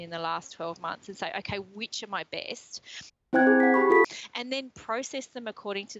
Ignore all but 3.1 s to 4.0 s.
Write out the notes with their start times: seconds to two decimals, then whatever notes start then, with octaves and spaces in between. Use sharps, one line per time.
3.33 C4 E4 C5 G5 F#6 G#6
3.47 G#4
3.60 F#5 B6
3.74 G4 B5 C#6
3.90 F4 A4 B6